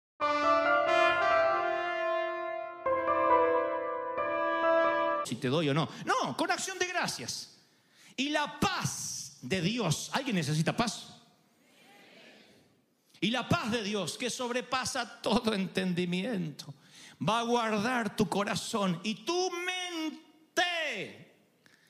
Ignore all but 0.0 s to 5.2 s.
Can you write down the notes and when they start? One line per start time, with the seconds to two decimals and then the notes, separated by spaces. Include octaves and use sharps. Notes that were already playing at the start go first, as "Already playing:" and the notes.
0.21 D4 D5 D6
0.43 E5 E6
0.65 F5 F6
0.87 F4 E5 E6
1.09 F5 F6
1.20 G4
1.31 E5 E6
1.53 F4
2.86 E4 C5 C6
3.07 D5 D6
3.30 B4 B5
4.18 E4 D5 D6
4.63 E5 E6
4.84 D5 D6